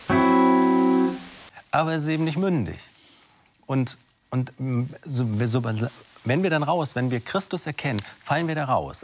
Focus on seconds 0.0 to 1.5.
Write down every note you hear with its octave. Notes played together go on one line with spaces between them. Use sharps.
F#3 C4 E4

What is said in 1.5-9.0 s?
Aber es ist eben nicht mündig. Und, und so, so, wenn wir dann raus, wenn wir Christus erkennen, fallen wir da raus.